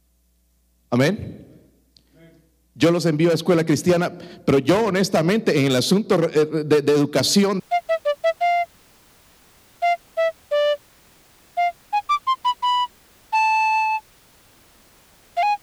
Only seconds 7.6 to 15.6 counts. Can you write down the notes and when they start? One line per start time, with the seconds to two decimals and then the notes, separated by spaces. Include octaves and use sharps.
7.71 F5
7.89 E5
8.05 D5
8.24 E5
8.41 F5
9.82 F5
10.17 E5
10.51 D5
11.57 F5
11.93 G#5
12.09 D6
12.27 C6
12.45 B5
12.62 B5
13.33 A5
15.37 F5
15.43 G#5